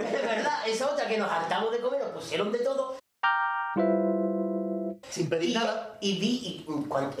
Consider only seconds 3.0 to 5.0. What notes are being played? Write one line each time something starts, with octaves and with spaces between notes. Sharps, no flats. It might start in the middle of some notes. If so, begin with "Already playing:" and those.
G5 A#5 D6 F6 G6
G3 E4 F4 B4 C5 E5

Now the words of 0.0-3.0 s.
Es verdad, esa otra que nos hartamos de comer, nos pusieron de todo.